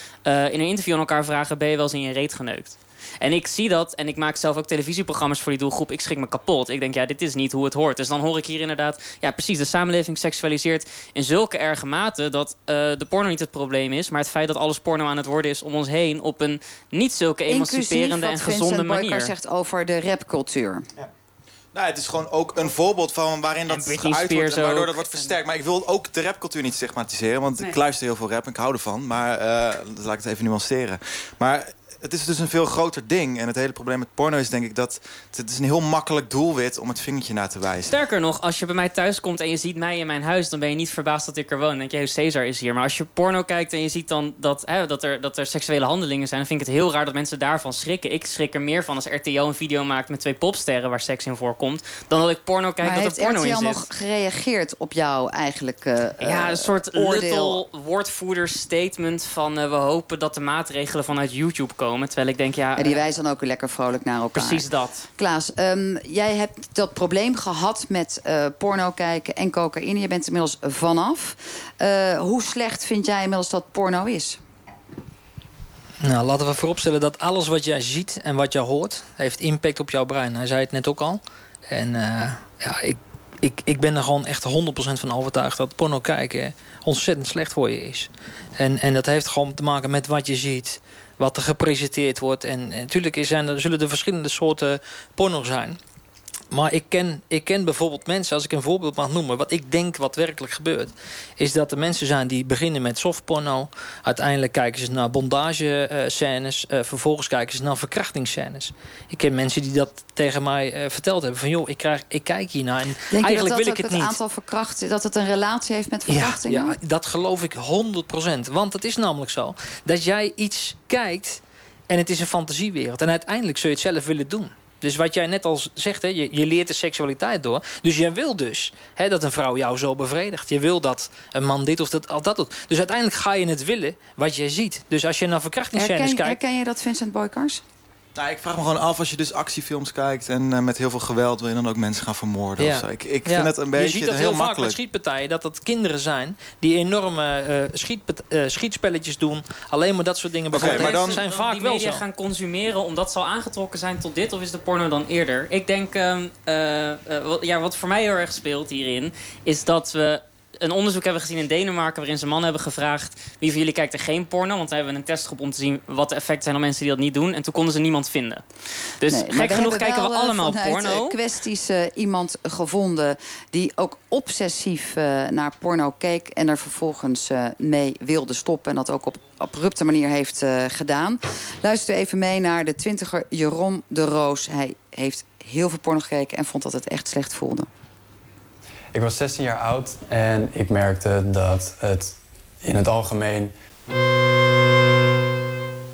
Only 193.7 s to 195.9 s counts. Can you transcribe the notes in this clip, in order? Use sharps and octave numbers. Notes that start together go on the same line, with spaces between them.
B2 C5